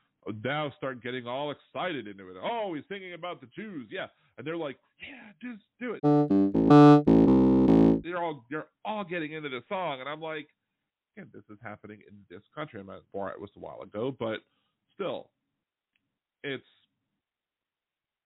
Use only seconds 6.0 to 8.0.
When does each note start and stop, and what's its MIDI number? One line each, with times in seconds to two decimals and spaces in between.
6.04 6.22 50
6.30 6.46 43
6.54 6.70 33
6.70 6.95 50
7.07 7.24 33
7.26 7.65 36
7.68 7.93 33